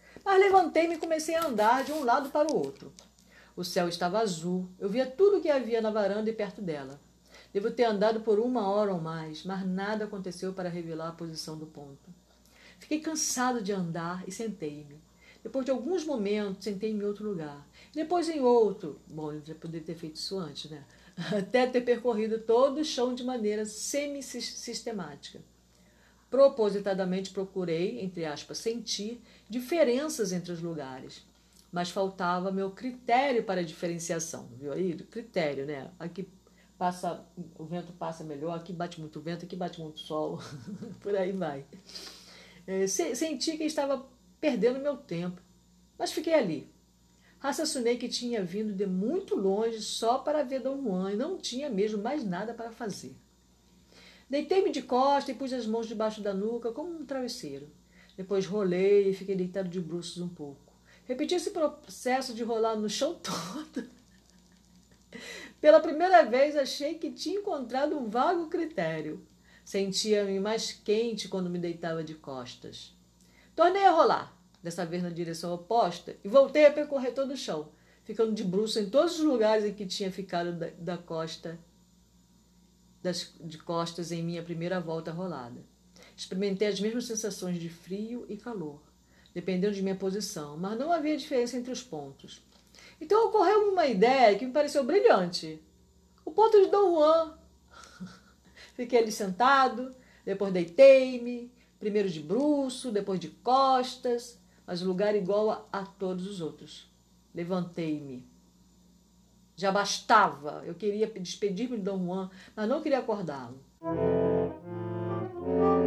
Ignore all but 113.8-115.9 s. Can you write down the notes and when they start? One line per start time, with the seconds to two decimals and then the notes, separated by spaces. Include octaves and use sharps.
113.83 F2 C3 E3 E4
114.02 F#4
114.22 E4
114.33 F4
114.46 D#4
114.59 A2 F3
115.08 G4
115.21 F#4
115.33 F2 F4
115.36 C#3 F#3
115.46 F#4
115.58 G4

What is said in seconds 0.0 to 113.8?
Mas levantei-me e comecei a andar de um lado para o outro. O céu estava azul, eu via tudo o que havia na varanda e perto dela. Devo ter andado por uma hora ou mais, mas nada aconteceu para revelar a posição do ponto. Fiquei cansado de andar e sentei-me. Depois de alguns momentos, sentei-me em outro lugar. Depois em outro. Bom, eu já poderia ter feito isso antes, né? Até ter percorrido todo o chão de maneira semi-sistemática. Propositadamente procurei, entre aspas, sentir diferenças entre os lugares. Mas faltava meu critério para diferenciação. Viu aí? Critério, né? Aqui passa, o vento passa melhor, aqui bate muito vento, aqui bate muito sol. Por aí vai. É, senti que estava perdendo meu tempo. Mas fiquei ali. Raciocinei que tinha vindo de muito longe só para ver Dom Juan e não tinha mesmo mais nada para fazer. Deitei-me de costa e pus as mãos debaixo da nuca como um travesseiro. Depois rolei e fiquei deitado de bruços um pouco. Repeti esse processo de rolar no chão todo. Pela primeira vez achei que tinha encontrado um vago critério. Sentia-me mais quente quando me deitava de costas. Tornei a rolar dessa vez na direção oposta, e voltei a percorrer todo o chão, ficando de bruço em todos os lugares em que tinha ficado da, da costa, das, de costas em minha primeira volta rolada. Experimentei as mesmas sensações de frio e calor, dependendo de minha posição, mas não havia diferença entre os pontos. Então ocorreu uma ideia que me pareceu brilhante. O ponto de Dom Juan. Fiquei ali sentado, depois deitei-me, primeiro de bruço, depois de costas, mas lugar igual a, a todos os outros. Levantei-me. Já bastava. Eu queria despedir-me de Dom Juan, mas não queria acordá-lo.